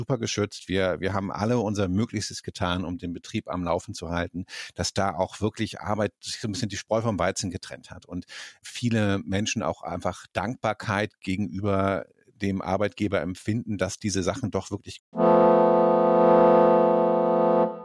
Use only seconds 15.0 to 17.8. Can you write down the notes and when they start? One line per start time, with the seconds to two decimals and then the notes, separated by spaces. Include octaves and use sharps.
15.15 F3 A3 B3